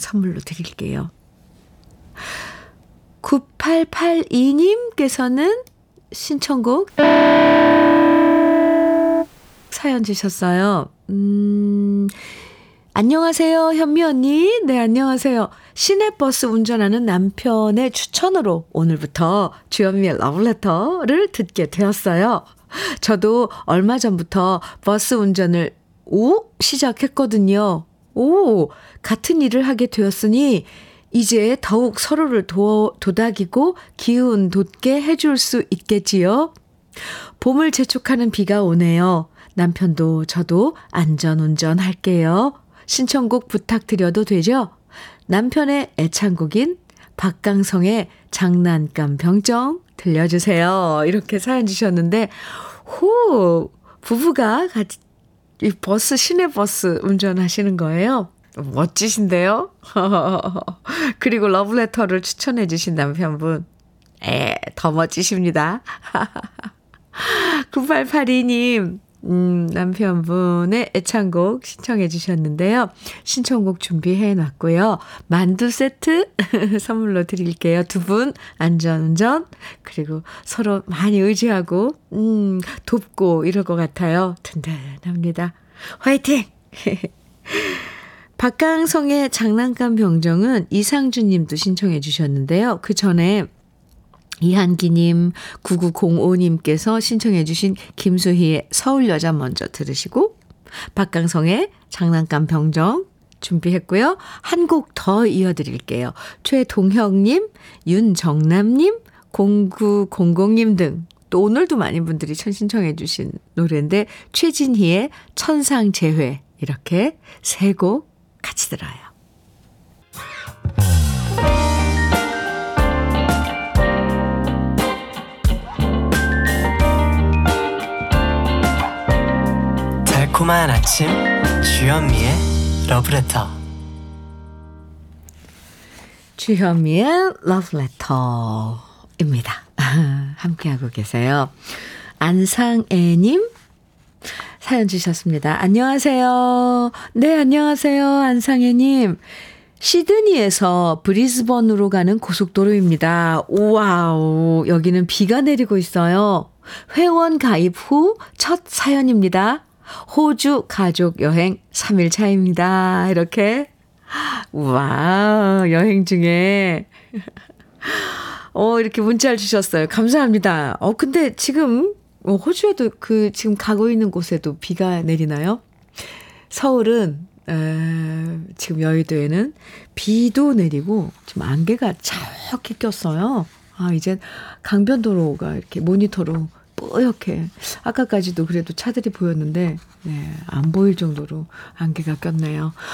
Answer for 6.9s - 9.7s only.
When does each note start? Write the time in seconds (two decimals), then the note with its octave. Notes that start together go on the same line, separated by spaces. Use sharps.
6.99 D4 E4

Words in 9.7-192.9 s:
사연 주셨어요. 음, 안녕하세요, 현미 언니. 네, 안녕하세요. 시내버스 운전하는 남편의 추천으로 오늘부터 주현미의 러브레터를 듣게 되었어요. 저도 얼마 전부터 버스 운전을 오 시작했거든요. 오 같은 일을 하게 되었으니 이제 더욱 서로를 도, 도닥이고 기운 돋게 해줄 수 있겠지요. 봄을 재촉하는 비가 오네요. 남편도 저도 안전 운전 할게요. 신청곡 부탁드려도 되죠? 남편의 애창곡인 박강성의 장난감 병정 들려주세요. 이렇게 사연 주셨는데, 호, 부부가 같이 이 버스, 시내 버스 운전하시는 거예요. 멋지신데요? 그리고 러브레터를 추천해 주신 남편분. 에, 더 멋지십니다. 9882님, 음, 남편분의 애창곡 신청해 주셨는데요. 신청곡 준비해 놨고요. 만두 세트 선물로 드릴게요. 두분 안전운전 그리고 서로 많이 의지하고 음, 돕고 이럴 것 같아요. 든든합니다. 화이팅! 박강성의 장난감 병정은 이상준 님도 신청해 주셨는데요. 그 전에 이한기님, 9905님께서 신청해주신 김수희의 서울 여자 먼저 들으시고, 박강성의 장난감 병정 준비했고요. 한곡더 이어드릴게요. 최동혁님, 윤정남님, 0900님 등, 또 오늘도 많은 분들이 신청해주신 노래인데, 최진희의 천상재회, 이렇게 세곡 같이 들어요. 달콤한 아침 주현미의 러브레터 주현미의 러브레터입니다. 함께하고 계세요. 안상애님 사연 주셨습니다. 안녕하세요. 네, 안녕하세요. 안상애님. 시드니에서 브리즈번으로 가는 고속도로입니다. 우와우, 여기는 비가 내리고 있어요. 회원 가입 후첫 사연입니다. 호주 가족 여행 3일 차입니다. 이렇게. 와, 여행 중에. 어, 이렇게 문자를 주셨어요. 감사합니다. 어, 근데 지금, 어, 호주에도 그, 지금 가고 있는 곳에도 비가 내리나요? 서울은, 에, 지금 여의도에는 비도 내리고, 지금 안개가 자욱히 꼈어요. 아, 이제 강변도로가 이렇게 모니터로 뿌옇게 아까까지도 그래도 차들이 보였는데 네, 안 보일 정도로 안개가 꼈네요.